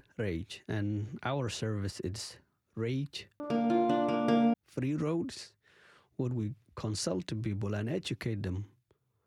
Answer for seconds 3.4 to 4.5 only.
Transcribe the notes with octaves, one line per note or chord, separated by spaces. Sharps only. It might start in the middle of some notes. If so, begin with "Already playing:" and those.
Already playing: D4
A#3
F4
D4
A#3
A#3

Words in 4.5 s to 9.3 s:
free roads. What we consult to people and educate them.